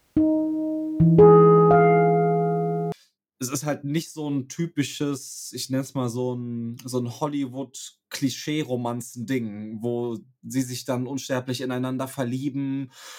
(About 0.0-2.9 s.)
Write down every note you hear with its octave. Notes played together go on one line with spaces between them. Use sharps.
D#4
E3
G#4
F5